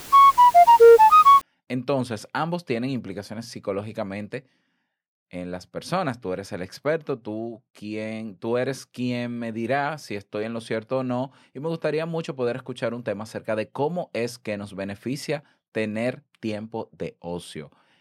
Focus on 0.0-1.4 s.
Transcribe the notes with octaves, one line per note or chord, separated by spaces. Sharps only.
C#6
B5
F5
A#5
A#4
A5
D#6
C#6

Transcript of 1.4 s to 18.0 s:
Entonces, ambos tienen implicaciones psicológicamente en las personas. Tú eres el experto, tú, quien, tú eres quien me dirá si estoy en lo cierto o no. Y me gustaría mucho poder escuchar un tema acerca de cómo es que nos beneficia tener tiempo de ocio.